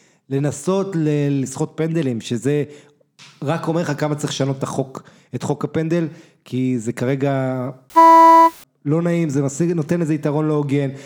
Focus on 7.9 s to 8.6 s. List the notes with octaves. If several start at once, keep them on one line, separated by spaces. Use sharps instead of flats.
E4